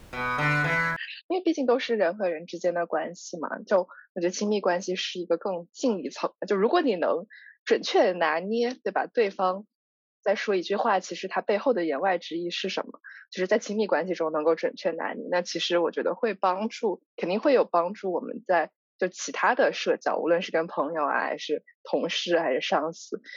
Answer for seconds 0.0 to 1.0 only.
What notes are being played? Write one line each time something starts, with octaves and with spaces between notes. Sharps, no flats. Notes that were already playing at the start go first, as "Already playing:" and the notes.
B2
D3
E3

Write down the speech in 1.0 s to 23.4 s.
因为毕竟都是人和人之间的关系嘛。就我觉得亲密关系是一个更近一层。就如果你能准确的拿捏，对吧？对方在说一句话，其实他背后的言外之意是什么？就是在亲密关系中能够准确拿捏，那其实我觉得会帮助，肯定会有帮助。我们在就其他的社交，无论是跟朋友啊，还是同事，还是上司